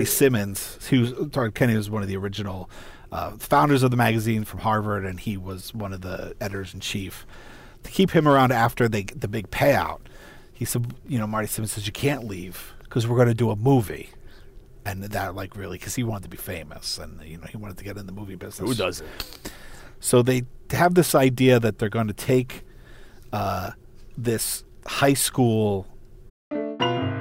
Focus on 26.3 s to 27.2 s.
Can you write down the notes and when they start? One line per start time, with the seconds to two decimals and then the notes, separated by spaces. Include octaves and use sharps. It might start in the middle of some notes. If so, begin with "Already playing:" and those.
26.51 A3 D4
26.80 B2 F4 B4 B5 F#6 F7
26.96 G#1 C3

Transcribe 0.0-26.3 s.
Simmons, who's Doug Kenney was one of the original uh, founders of the magazine from Harvard, and he was one of the editors in chief. To keep him around after they the big payout, he said, you know, Marty Simmons says you can't leave because we're going to do a movie, and that like really because he wanted to be famous, and you know he wanted to get in the movie business. Who doesn't? So they have this idea that they're going to take uh, this high school.